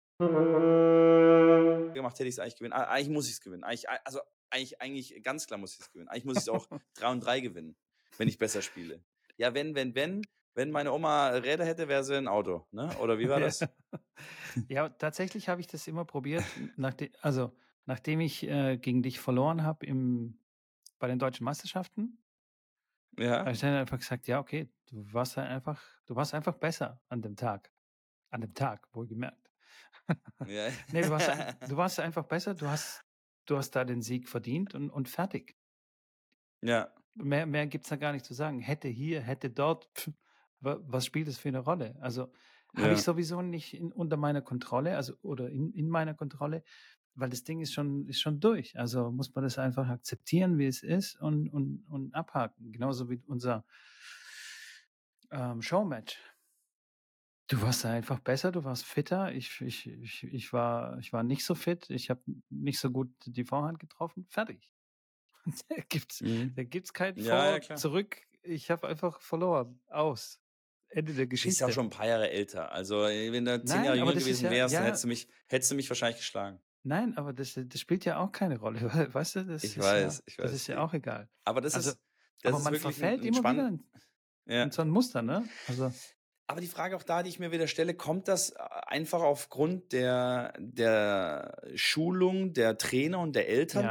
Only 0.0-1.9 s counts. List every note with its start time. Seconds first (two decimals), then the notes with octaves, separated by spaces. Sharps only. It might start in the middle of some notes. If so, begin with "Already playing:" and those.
0.20 F3
0.27 E3
0.34 D#3
0.41 E3
0.53 D#3
0.59 E3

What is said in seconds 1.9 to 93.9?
gemacht, hätte ich es eigentlich gewinnen. Eigentlich muss ich es gewinnen. Eigentlich, also eigentlich, eigentlich ganz klar muss ich es gewinnen. Eigentlich muss ich es auch 3 und 3 gewinnen, wenn ich besser spiele. Ja, wenn, wenn, wenn, wenn meine Oma Räder hätte, wäre sie ein Auto, ne? Oder wie war das? ja, tatsächlich habe ich das immer probiert. Nachdem, also nachdem ich äh, gegen dich verloren habe im bei den deutschen Meisterschaften. Ja. habe ich dann einfach gesagt, ja, okay, du warst einfach, du warst einfach besser an dem Tag. An dem Tag, wohlgemerkt. Ja. nee, du warst, du warst einfach besser, du hast, du hast da den Sieg verdient und, und fertig. Ja. Mehr, mehr gibt's da gar nicht zu sagen. Hätte hier, hätte dort, pff, was spielt das für eine Rolle? Also ja. habe ich sowieso nicht in, unter meiner Kontrolle, also oder in, in meiner Kontrolle weil das Ding ist schon, ist schon durch. Also muss man das einfach akzeptieren, wie es ist und, und, und abhaken. Genauso wie unser ähm, Showmatch. Du warst einfach besser, du warst fitter. Ich, ich, ich, ich, war, ich war nicht so fit. Ich habe nicht so gut die Vorhand getroffen. Fertig. da gibt's, mhm. da gibt's kein Vor ja, ja, zurück. Ich habe einfach verloren. Aus. Ende der Geschichte. Du bist ja auch schon ein paar Jahre älter. Also wenn du zehn Nein, Jahre jünger gewesen wärst, ja, dann hättest du mich, hättest du mich wahrscheinlich geschlagen. Nein, aber das, das spielt ja auch keine Rolle, weißt du? Das ich weiß, ja, ich weiß. Das ist ja auch egal. Aber das also, ist, das aber ist man verfällt immer wieder in, ja. in so ein Muster, ne? Also. Aber die Frage auch da, die ich mir wieder stelle, kommt das äh, einfach aufgrund der, der Schulung der Trainer und der Eltern, ja.